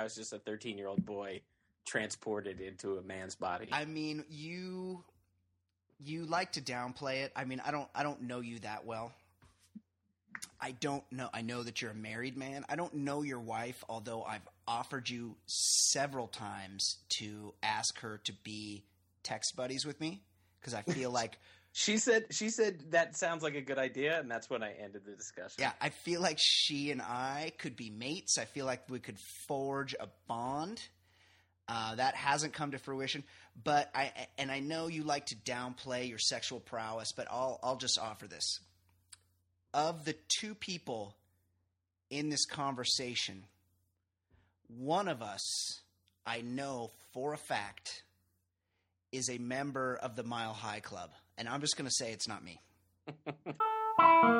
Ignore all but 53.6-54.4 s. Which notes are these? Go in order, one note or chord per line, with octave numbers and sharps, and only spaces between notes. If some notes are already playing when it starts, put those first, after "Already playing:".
Already playing: A4
E4
A#3